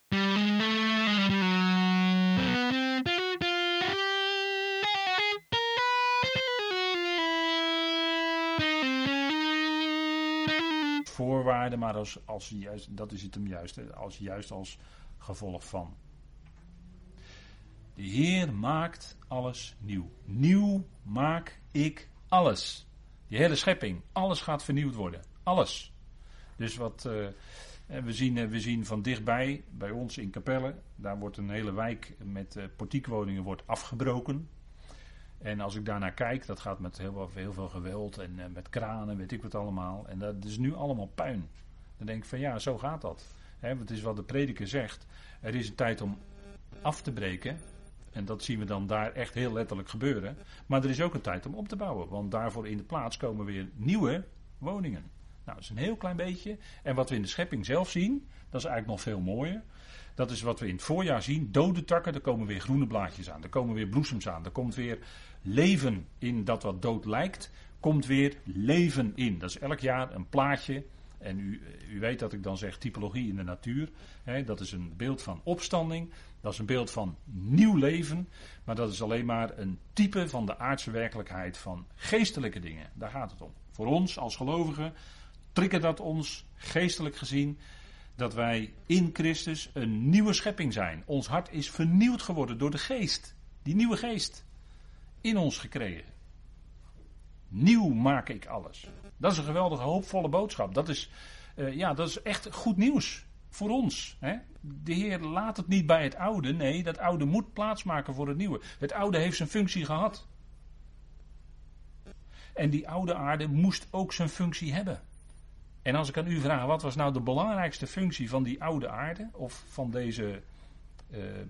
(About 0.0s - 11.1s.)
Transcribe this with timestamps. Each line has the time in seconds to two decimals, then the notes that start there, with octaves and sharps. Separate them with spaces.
0.13 G3
0.36 G#3
0.60 A3
1.07 G#3
1.18 G3
1.30 G3
1.42 F#3
2.37 C4
2.48 B3
2.71 C4
3.06 F4
3.18 F#4
3.42 F4
3.81 F#4
3.88 G4
4.83 G#4
4.94 G4
5.07 F#4
5.18 G#4
5.53 A#4
5.77 B4
6.24 C5
6.36 C5
6.47 B4
6.59 G#4
6.71 F#4
6.94 F4
7.18 E4
8.59 D#4
8.82 C4
9.06 C#4
9.29 D#4
10.48 D#4
10.59 E4
10.70 D#4
10.82 D4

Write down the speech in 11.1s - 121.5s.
voorwaarde, maar als, als juist, dat is het hem juist, als, juist als gevolg van. De Heer maakt alles nieuw. Nieuw maak ik alles. Die hele schepping, alles gaat vernieuwd worden. Alles. Dus wat uh, we, zien, we zien van dichtbij, bij ons in Capelle, daar wordt een hele wijk met uh, portiekwoningen wordt afgebroken. En als ik daarnaar kijk, dat gaat met heel, heel veel geweld en met kranen, weet ik wat allemaal. En dat is nu allemaal puin. Dan denk ik van ja, zo gaat dat. Want het is wat de prediker zegt. Er is een tijd om af te breken. En dat zien we dan daar echt heel letterlijk gebeuren. Maar er is ook een tijd om op te bouwen. Want daarvoor in de plaats komen weer nieuwe woningen. Nou, dat is een heel klein beetje. En wat we in de schepping zelf zien, dat is eigenlijk nog veel mooier. Dat is wat we in het voorjaar zien. Dode takken, er komen weer groene blaadjes aan. Er komen weer bloesems aan. Er komt weer leven in dat wat dood lijkt. Komt weer leven in. Dat is elk jaar een plaatje. En u, u weet dat ik dan zeg typologie in de natuur. dat is een beeld van opstanding. Dat is een beeld van nieuw leven. Maar dat is alleen maar een type van de aardse werkelijkheid van geestelijke dingen. Daar gaat het om. Voor ons als gelovigen triggert dat ons geestelijk gezien dat wij in Christus een nieuwe schepping zijn. Ons hart is vernieuwd geworden door de geest. Die nieuwe geest in ons gekregen. Nieuw maak ik alles. Dat is een geweldige hoopvolle boodschap. Dat is, uh, ja, dat is echt goed nieuws voor ons. Hè? De Heer laat het niet bij het oude. Nee, dat oude moet plaatsmaken voor het nieuwe. Het oude heeft zijn functie gehad. En die oude aarde moest ook zijn functie hebben. En als ik aan u vraag, wat was nou de belangrijkste functie van die oude aarde? Of van deze uh,